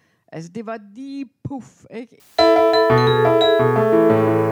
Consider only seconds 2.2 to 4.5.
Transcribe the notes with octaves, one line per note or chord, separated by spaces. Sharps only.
E4 A4
E4
E4 A4
B2
A4
B2 G#4
E4
E4 G#4
B2
A3
E3
A2
E3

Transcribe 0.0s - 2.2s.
Altså, det var lige puff, ikke?